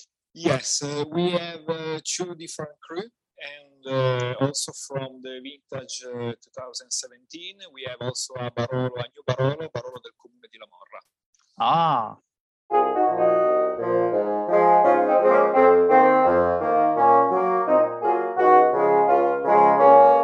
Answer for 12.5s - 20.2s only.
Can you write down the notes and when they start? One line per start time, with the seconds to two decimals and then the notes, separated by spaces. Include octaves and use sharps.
12.71 C2 F4 G#4
12.95 D#4 F#4
13.06 A#2 F3
13.18 D#4 F#4
13.42 C2
13.77 A#2 F3
14.12 G#2
14.48 F3 G#3
14.83 G#2 C#4 F4
15.06 C4 D#4
15.18 F3 G#3 C4
15.30 A#3 C#4
15.54 F2 C4
15.89 D#3 A#3 C4
16.25 F2
16.61 D#3 A#3
16.96 A#2 A#3 C#4
17.31 F#3 A#3
17.66 A#2 C4 D#4
18.01 F#3 A#3 F4 G#4
18.37 C#2 D#4 F#4
18.73 C#3 F3 G#3
19.07 C#2 C#4 F4
19.43 C#3 F3 G#3
19.78 C#2 A#3 C#4